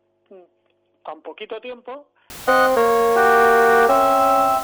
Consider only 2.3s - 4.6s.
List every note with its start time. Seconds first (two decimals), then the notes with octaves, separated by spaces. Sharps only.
2.48 C4 D#5 F#5
2.76 A#3 C#5
3.16 F#4 G4
3.89 C4 C#4 E5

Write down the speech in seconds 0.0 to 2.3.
mm, tan poquito tiempo